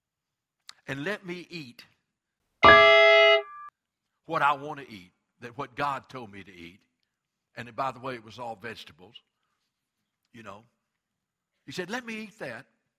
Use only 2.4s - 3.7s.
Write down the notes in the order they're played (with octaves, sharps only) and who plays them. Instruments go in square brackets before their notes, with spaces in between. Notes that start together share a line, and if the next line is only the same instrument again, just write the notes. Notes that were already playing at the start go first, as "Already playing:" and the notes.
[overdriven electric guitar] G#4 [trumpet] E5 [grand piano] D6 G#6